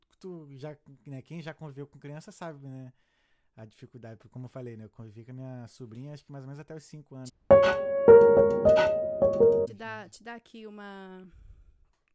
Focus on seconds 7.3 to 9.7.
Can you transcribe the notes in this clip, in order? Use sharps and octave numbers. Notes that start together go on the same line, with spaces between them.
C#5
A#4
C#5
D#5
C#5
A#4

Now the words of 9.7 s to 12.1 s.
Te dá, né? te dá aqui uma.